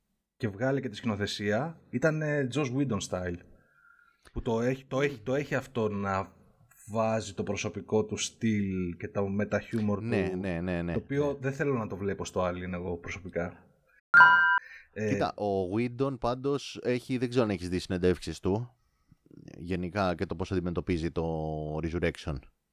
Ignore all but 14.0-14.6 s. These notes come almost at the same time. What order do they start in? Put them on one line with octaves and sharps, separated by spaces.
F6 G6 B5